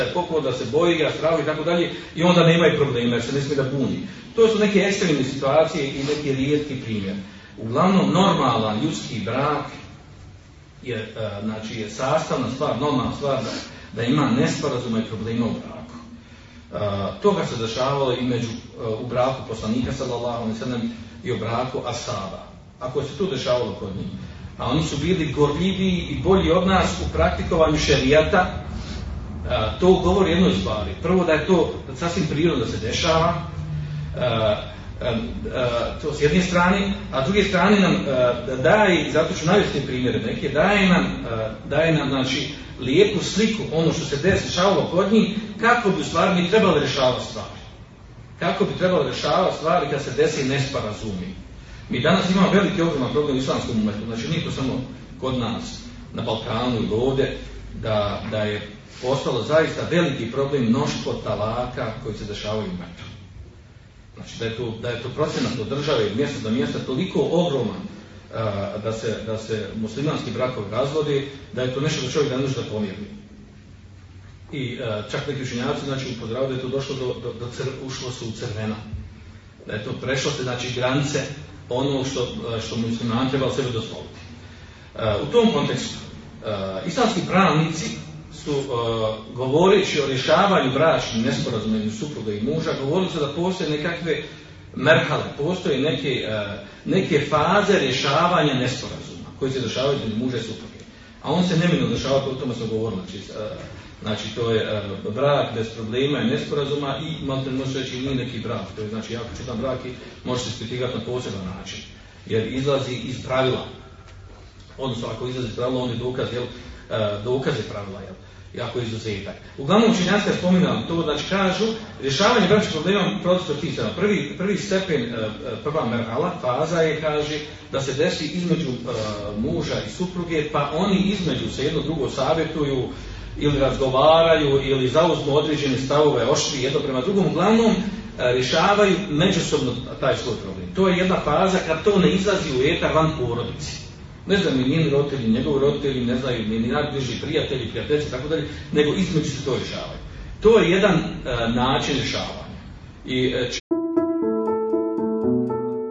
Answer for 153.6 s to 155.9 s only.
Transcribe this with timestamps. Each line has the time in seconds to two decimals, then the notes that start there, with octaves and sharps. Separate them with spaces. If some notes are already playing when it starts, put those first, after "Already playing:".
153.71 E4
153.97 E4
154.22 A3
154.47 A4
154.73 E4
154.98 A3
155.23 B2
155.49 A4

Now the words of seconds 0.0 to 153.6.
je pokor, da se boji ga, stravi i tako dalje i onda nema i problema jer se ne smije da buni. To su neke ekstremne situacije i neki rijetki primjer. Uglavnom, normalan ljudski brak je, e, znači, je sastavna stvar, normalna stvar da, da ima nesporazuma i problema u braku. E, toga se dešavalo i među, e, u braku poslanika sallallahu alejhi ve i u braku asaba. Ako se to dešavalo kod njih, a oni su bili gorljiviji i bolji od nas u praktikovanju šerijata, to govori jednoj stvari. Prvo da je to sasvim prirodno da se dešava, to s jedne strane, a s druge strane nam daje, zato ću navesti primjere neke, daje nam, daje nam znači, lijepu sliku, ono što se dešavalo kod njih, kako bi u stvari mi trebali rješavati stvari. Kako bi trebali rješavati stvari kad se desi nesporazumi. Mi danas imamo veliki ogroman problem u islamskom umetu, znači nije to samo kod nas, na Balkanu ili ovdje, da, da je postalo zaista veliki problem mnoštvo talaka koji se dešavaju u. Znači da je to, da je to procenat od države mjesta do mjesta toliko ogroman a, da, se, da se muslimanski brakovi razvodi, da je to nešto da čovjek ne može da pomijeri. I a, čak neki učenjaci znači, upozoravaju da je to došlo do, do, do cr, ušlo se u crvena. Da je to prešlo se znači granice ono što, što musliman treba sebe dozvoliti. U tom kontekstu, islamski pravnici su uh, govoreći o rješavanju bračnih nesporazuma između supruga i muža, govorili su da postoje nekakve merhale, postoje neke, uh, neke faze rješavanja nesporazuma koji se dešavaju između muža i supruge. A on se nemino dešava, o tome smo govorili, znači, uh, znači to je brak bez problema i nesporazuma i malo može reći nije neki brak, to je znači jako čitan brak i može se ispitivati na poseban način, jer izlazi iz pravila. Odnosno, ako izlazi iz pravila, on je dokaz, jel, uh, dokaz je pravila, jel. jako izuzetak. Uglavnom učenjaci kad spominjali to, znači kažu, rješavanje bračnih problema prosto tih Prvi, prvi stepen, e, prva merhala, faza je, kaže, da se desi između muža i supruge, pa oni između se jedno drugo savjetuju, ili razgovaraju, ili zauzmu određene stavove oštri jedno prema drugom, uglavnom rješavaju međusobno taj svoj problem. To je jedna faza kad to ne izlazi u etar van porodici. Ne znam ni njeni roditelji, njegovi roditelji, ne znaju ni najbliži prijatelji, prijatelji, tako dalje, nego između se to rješavaju. To je jedan e, način rješavanja. I e,